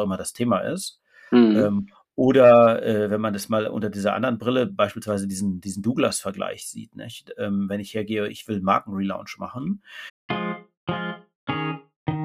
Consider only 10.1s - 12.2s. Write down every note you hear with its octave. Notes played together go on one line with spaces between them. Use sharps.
F3 G#3 F4
F3 G#3 F4
D#3 C#4 G#4 C#5
D#3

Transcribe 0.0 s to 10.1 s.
immer das Thema ist. Mhm. Ähm, oder äh, wenn man das mal unter dieser anderen Brille, beispielsweise diesen, diesen Douglas-Vergleich sieht, nicht? Ähm, wenn ich hergehe, ich will Markenrelaunch machen,